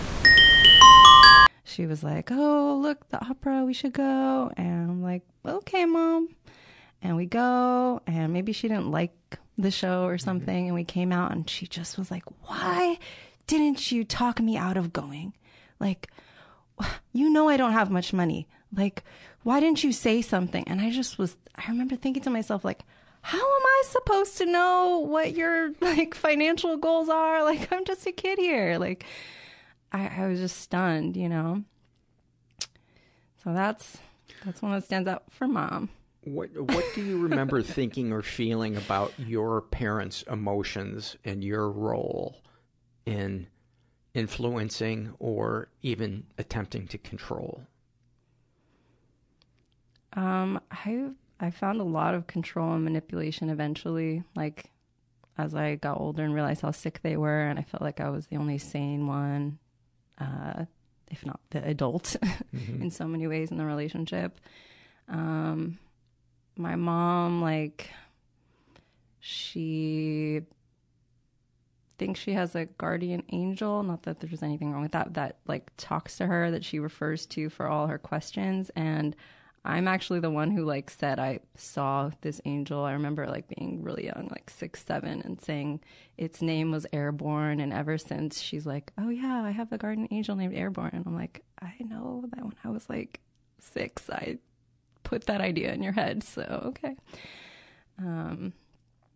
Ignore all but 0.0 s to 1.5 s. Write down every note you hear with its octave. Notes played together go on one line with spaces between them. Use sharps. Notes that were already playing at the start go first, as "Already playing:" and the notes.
A#6
G7
F#7
C6
D6
G#6